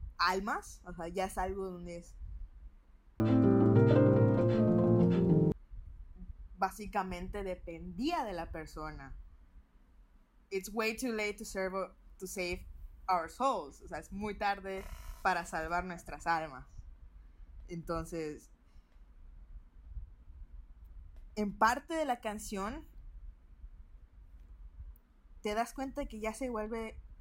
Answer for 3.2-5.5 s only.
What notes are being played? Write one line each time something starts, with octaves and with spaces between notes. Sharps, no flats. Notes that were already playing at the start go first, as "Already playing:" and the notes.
Already playing: A2 D5
C4
G3
A2
C3 A#4
D4 C5
G3
A#4
C3
A#2 C5
A3
D#5
F3
C5
A#2
F2 A#4
G3
D#3 A4